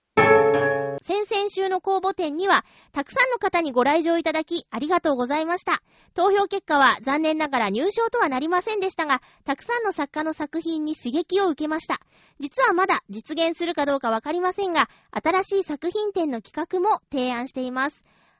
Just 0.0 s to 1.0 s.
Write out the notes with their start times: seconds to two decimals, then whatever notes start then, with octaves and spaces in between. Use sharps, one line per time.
0.17 C#3 A4
0.54 C#3